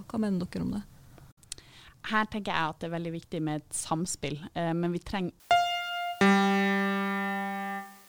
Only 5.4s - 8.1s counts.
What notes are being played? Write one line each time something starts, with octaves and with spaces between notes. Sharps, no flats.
F5
G3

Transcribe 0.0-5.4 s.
Hva mener dere om det? Her tenker jeg at det er veldig viktig med et samspill, eh, men vi trenger